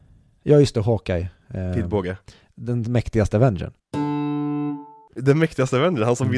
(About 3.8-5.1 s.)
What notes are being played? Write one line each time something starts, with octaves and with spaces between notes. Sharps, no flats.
D3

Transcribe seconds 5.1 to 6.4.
Den mäktigaste Avenger, han som Mm.